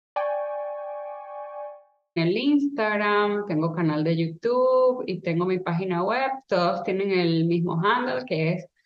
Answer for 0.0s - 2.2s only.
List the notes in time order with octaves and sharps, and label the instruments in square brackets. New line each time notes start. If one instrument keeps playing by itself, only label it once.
[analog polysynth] D5 G5 G#5 C#6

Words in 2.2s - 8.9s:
el Instagram, tengo canal de YouTube y tengo mi página web. Todos tienen el mismo handle, que es